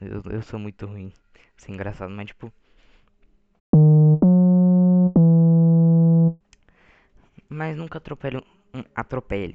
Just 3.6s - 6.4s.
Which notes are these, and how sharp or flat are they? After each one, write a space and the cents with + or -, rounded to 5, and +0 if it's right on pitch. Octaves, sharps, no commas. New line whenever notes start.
D#3 -30
F#3 -40
E3 +5